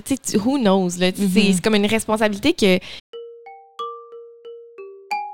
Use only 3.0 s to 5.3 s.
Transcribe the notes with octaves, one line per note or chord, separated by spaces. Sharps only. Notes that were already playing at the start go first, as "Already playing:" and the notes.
A#4
G5
A#4 D6
A#4
A#4
G4
G5 G#5